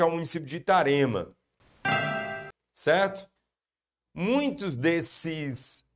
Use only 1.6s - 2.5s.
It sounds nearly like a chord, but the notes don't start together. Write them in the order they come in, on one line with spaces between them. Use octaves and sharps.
G4 F5 E5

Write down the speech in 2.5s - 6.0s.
certo? Muitos desses